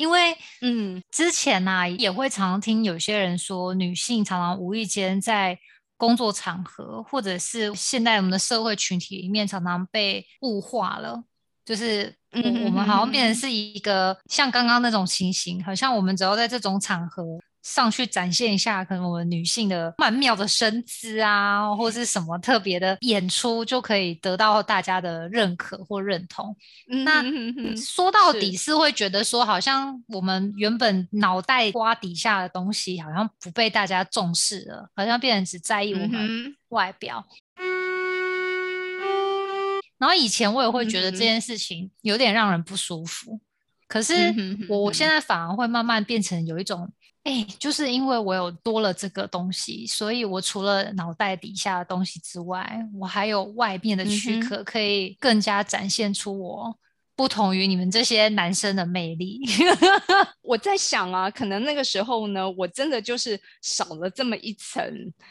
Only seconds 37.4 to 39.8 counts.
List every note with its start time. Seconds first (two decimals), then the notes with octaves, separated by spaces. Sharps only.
37.59 F#4
39.00 G4
39.47 G4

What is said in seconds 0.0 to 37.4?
因为嗯，之前呢也会常听有些人说，女性常常无意间在工作场合，或者是现在我们的社会群体里面，常常被物化了。就是我我们好像变成是一个像刚刚那种情形，好像我们只要在这种场合上去展现一下，可能我们女性的曼妙的身姿啊，或是什么特别的演出，就可以得到大家的认可或认同。那说到底是会觉得说，好像我们原本脑袋瓜底下的东西，好像不被大家重视了，好像变成只在意我们外表。